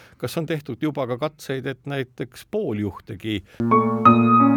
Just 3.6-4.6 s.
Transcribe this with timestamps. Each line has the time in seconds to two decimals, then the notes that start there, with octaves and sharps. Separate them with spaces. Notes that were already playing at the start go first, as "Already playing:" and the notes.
Already playing: A#2
3.71 A3 C#6
4.05 A#2 D#6
4.40 C#4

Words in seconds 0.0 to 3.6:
kas on tehtud juba ka katseid, et näiteks pooljuhtegi,